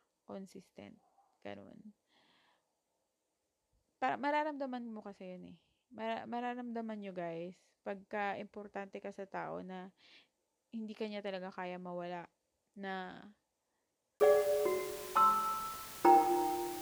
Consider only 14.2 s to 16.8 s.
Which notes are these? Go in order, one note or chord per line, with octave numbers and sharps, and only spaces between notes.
G#4 D5 F#5
F#4
A5 C6 E6
D#4 F4 A#4 G5 A#5